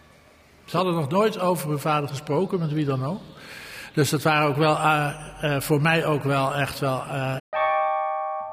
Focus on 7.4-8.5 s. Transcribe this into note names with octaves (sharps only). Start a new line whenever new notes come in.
D#5 G5 A5 C#6 D6